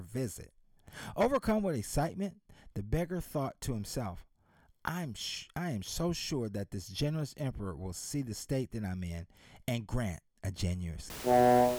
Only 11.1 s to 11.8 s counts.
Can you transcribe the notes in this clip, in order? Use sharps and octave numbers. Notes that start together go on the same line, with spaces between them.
B2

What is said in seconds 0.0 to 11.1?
visit. Overcome with excitement, the beggar thought to himself, I'm sh- I am so sure that this generous emperor will see the state that I'm in and grant a generous